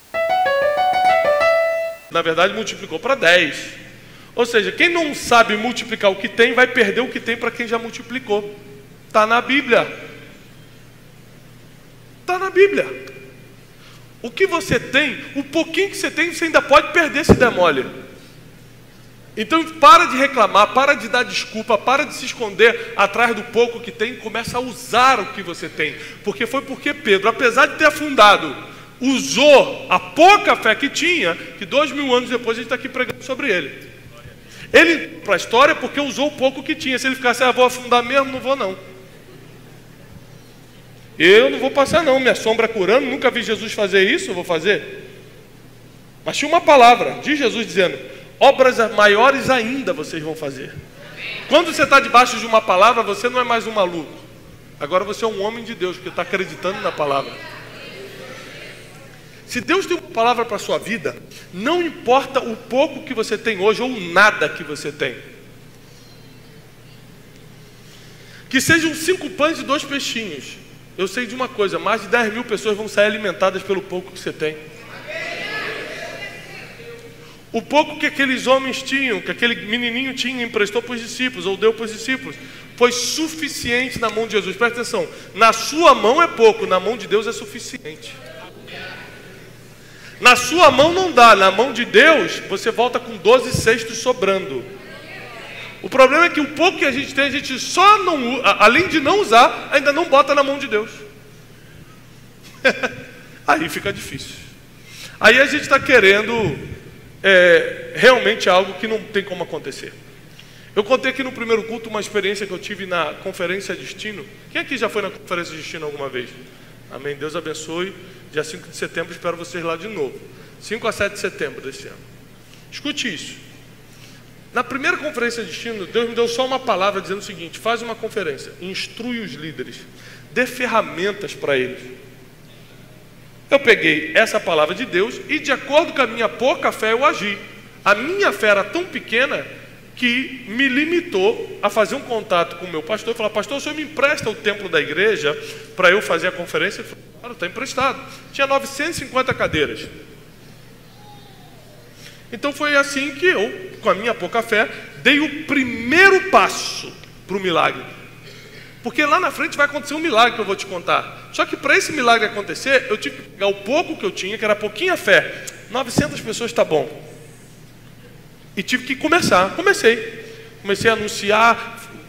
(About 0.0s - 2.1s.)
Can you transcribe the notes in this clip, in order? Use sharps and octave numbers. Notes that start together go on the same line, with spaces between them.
E5
F#5
C#5
D5
F#5
F#5
F#5
E5
D5
E5